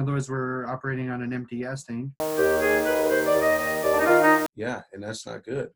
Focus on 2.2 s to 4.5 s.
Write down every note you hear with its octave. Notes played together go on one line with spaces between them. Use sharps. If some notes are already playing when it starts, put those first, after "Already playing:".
Already playing: D#3
D#2 G4
D#3 G#4
D#2 B4
D#3 C5
D5
D#2
D#5
D#3 D#5
D#2 D5
D4
D#4
D#3 F4
D#4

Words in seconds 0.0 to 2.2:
Otherwise, we're operating on an empty gas tank.